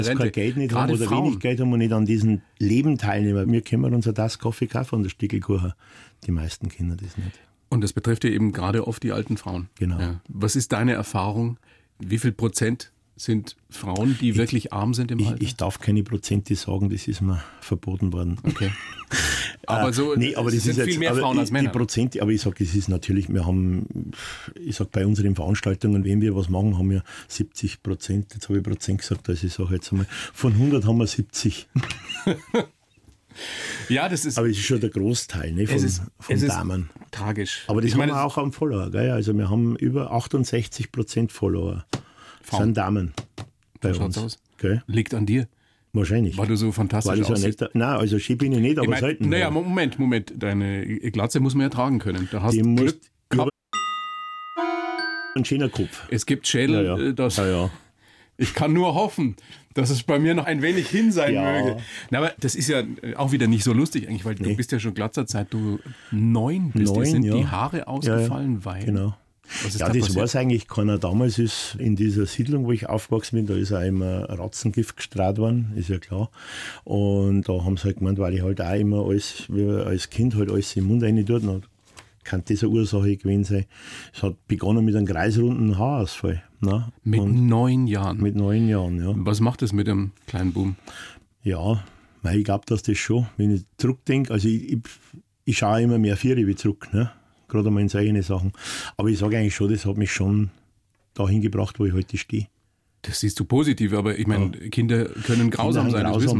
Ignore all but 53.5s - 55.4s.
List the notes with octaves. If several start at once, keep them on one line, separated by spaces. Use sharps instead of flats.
D#6 B6 F7
E4 F4 F#5
G6